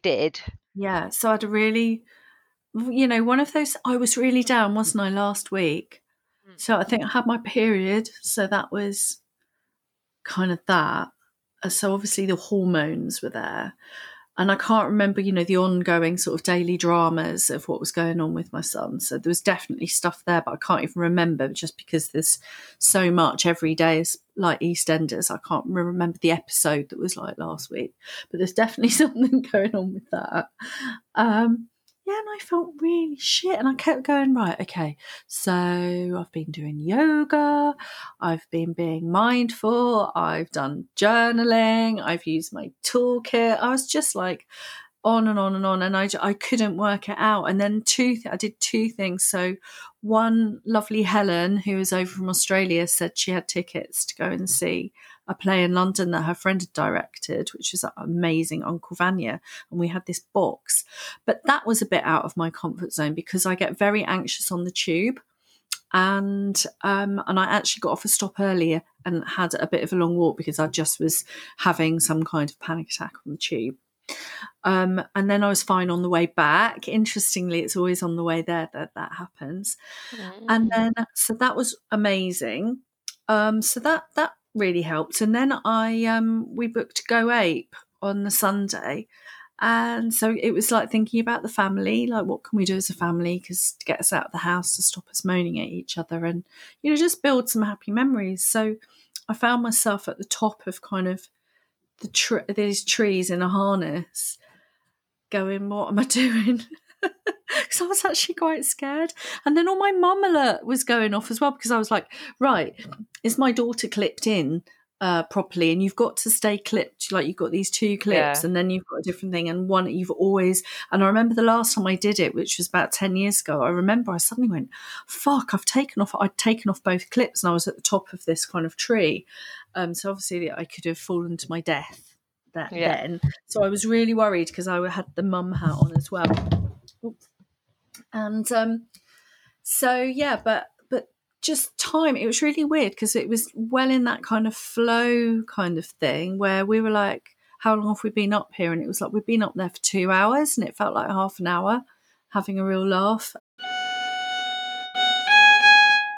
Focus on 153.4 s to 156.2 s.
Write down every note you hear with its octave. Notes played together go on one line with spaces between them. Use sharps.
F#5
F#5
G#5
G#5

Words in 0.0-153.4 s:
did. Yeah. So I'd really, you know, one of those, I was really down, wasn't I, last week? So I think I had my period, so that was kind of that. Uh, so obviously the hormones were there. And I can't remember, you know, the ongoing sort of daily dramas of what was going on with my son. So there was definitely stuff there, but I can't even remember just because there's so much every day is like EastEnders. I can't remember the episode that was like last week, but there's definitely something going on with that. Um, yeah, and I felt really shit. And I kept going, right, okay, so I've been doing yoga, I've been being mindful, I've done journaling, I've used my toolkit. I was just like on and on and on, and I, I couldn't work it out. And then two, I did two things. So one lovely Helen, who was over from Australia, said she had tickets to go and see a play in London that her friend had directed, which was amazing, Uncle Vanya. And we had this box. But that was a bit out of my comfort zone because I get very anxious on the tube. And um, and I actually got off a stop earlier and had a bit of a long walk because I just was having some kind of panic attack on the tube. Um, and then I was fine on the way back. Interestingly, it's always on the way there that that happens. And then, so that was amazing. Um, so that that really helped. And then I um, we booked Go Ape on the Sunday. And so it was like thinking about the family, like what can we do as a family because to get us out of the house, to stop us moaning at each other, and you know just build some happy memories. So I found myself at the top of kind of the tr- these trees in a harness, going, "What am I doing?" because I was actually quite scared. And then all my mum alert was going off as well because I was like, right, is my daughter clipped in? uh, properly and you've got to stay clipped like you've got these two clips Yeah. and then you've got a different thing and one you've always and i remember the last time i did it which was about 10 years ago i remember i suddenly went fuck i've taken off i'd taken off both clips and i was at the top of this kind of tree um, so obviously i could have fallen to my death that Yeah. then so i was really worried because i had the mum hat on as well Oops. And um so yeah but but just time it was really weird because it was well in that kind of flow kind of thing where we were like how long have we been up here? And it was like we've been up there for two hours and it felt like half an hour having a real laugh.